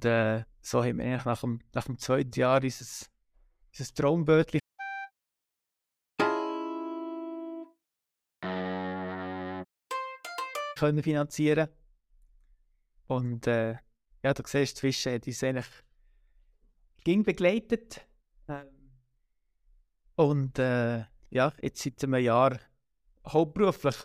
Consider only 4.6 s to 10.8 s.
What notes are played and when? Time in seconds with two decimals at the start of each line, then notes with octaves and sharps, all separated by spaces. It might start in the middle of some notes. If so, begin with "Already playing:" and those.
4.79 G5
6.20 C#4 E4 F4 G#4 D#5 A5
8.44 F#2
9.91 C5
10.25 F5
10.38 C5
10.55 D5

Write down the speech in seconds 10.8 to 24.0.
können finanzieren Und äh, ja, du siehst, das Fischen hat uns eigentlich ging begleitet. Und äh, ja, jetzt seit einem Jahr hauptberuflich,